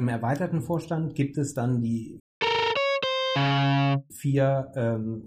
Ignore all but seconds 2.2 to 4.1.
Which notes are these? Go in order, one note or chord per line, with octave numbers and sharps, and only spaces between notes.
A4 A#4
C#5
C5
C#3